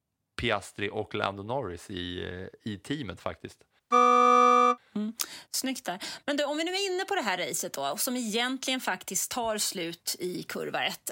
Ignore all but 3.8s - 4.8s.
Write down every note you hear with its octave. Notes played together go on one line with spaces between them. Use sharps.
B3 D6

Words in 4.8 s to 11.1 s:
Mm. Snyggt där. Men du, om vi nu är inne på det här racet då, som egentligen faktiskt tar slut i kurva 1.